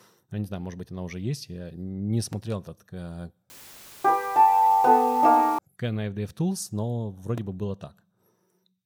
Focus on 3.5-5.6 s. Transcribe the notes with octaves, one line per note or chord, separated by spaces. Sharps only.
G4 B4
A5
B3 A4
A#3 D#4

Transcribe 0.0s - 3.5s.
Я не знаю, может быть, она уже есть. Я не смотрел этот uh,